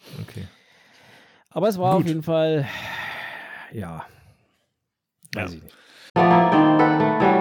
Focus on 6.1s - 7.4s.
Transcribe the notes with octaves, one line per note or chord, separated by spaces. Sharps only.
F3 A3 B3 D5
A#3 E4
D#3 C4 D5 G5
A4 B4 F#5
A3
E3 G3 C#4 F#4